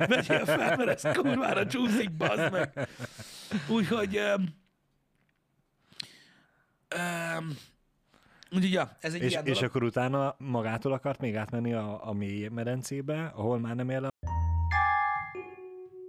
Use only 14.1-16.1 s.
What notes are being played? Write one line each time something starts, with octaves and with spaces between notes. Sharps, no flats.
E2 A#5
G5 G#5 D6 G#6 A6 C7
F#4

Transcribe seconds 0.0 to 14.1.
fel, mert ez kurvára csúszik, bazd meg. Úgyhogy, um, um, úgyhogy, ja, ez egy És, ilyen és dolog. akkor utána magától akart még átmenni a, a mély medencébe, ahol már nem ér le